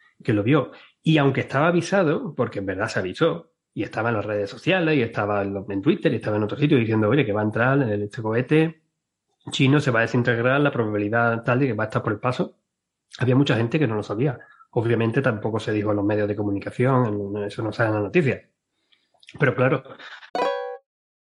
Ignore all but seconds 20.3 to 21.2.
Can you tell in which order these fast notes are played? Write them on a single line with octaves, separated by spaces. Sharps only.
F#5 B4 G5 C#5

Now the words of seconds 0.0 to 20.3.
que lo vio. Y aunque estaba avisado, porque en verdad se avisó, y estaba en las redes sociales, y estaba en Twitter, y estaba en otro sitio diciendo, oye, que va a entrar en este cohete chino se va a desintegrar, la probabilidad tal de que va a estar por el paso. Había mucha gente que no lo sabía. Obviamente tampoco se dijo en los medios de comunicación, eso no sale en la noticia. Pero claro,